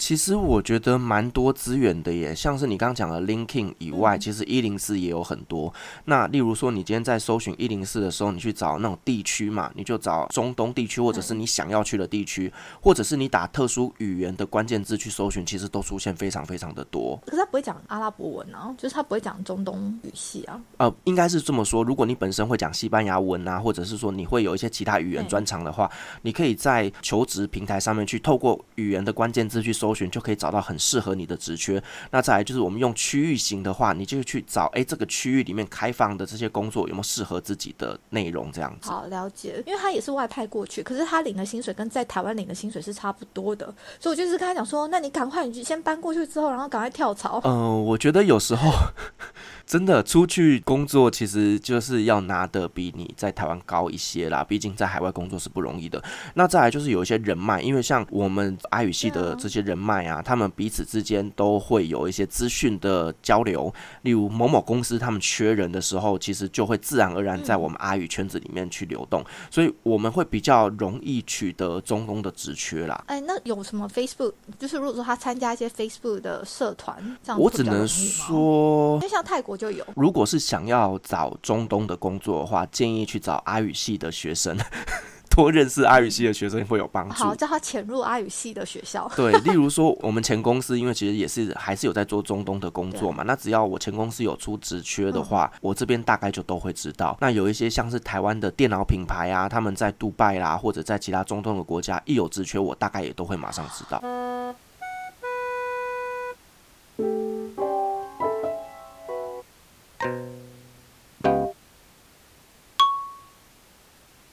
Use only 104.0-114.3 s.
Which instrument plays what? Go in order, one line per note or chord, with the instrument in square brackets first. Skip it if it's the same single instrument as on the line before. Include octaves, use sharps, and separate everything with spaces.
[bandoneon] B3
F#5
B4
[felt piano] A3 G4
[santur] C#4 C5 G5 [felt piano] G4 D5
[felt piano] A4 E5 B5
E5
[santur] F#4 B4
[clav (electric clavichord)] B2 C5 A#5
[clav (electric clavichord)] C#2 B3 G5 [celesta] G4 D#5 F5
[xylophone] C#6